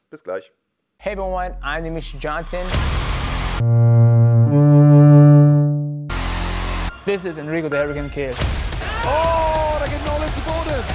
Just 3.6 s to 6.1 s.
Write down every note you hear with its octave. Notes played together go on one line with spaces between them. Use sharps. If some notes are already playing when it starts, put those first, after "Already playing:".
Already playing: A#2
D3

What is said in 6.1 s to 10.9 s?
This is Enrico the Arrogant Kid. Oh, da geht Nolan zu Boden.